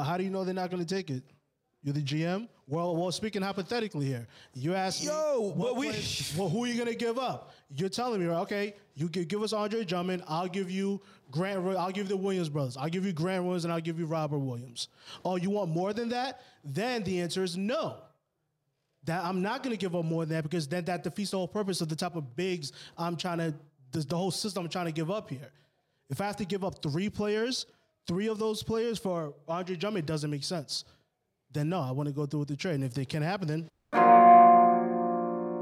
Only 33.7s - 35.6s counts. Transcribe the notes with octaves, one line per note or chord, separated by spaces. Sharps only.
F3 F#3 A#3 D4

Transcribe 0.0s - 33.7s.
how do you know they're not going to take it? You're the GM. Well, well, speaking hypothetically here, you ask me, Yo, but we- players- well, who are you going to give up? You're telling me, okay, you give, give us Andre Drummond. I'll give you Grant. I'll give you the Williams brothers. I'll give you Grant Williams, and I'll give you Robert Williams. Oh, you want more than that? Then the answer is no. That I'm not going to give up more than that because then that defeats the whole purpose of the type of bigs I'm trying to, the, the whole system I'm trying to give up here. If I have to give up three players, three of those players for Andre Drummond, it doesn't make sense. Then no, I want to go through with the trade. And if they can't happen, then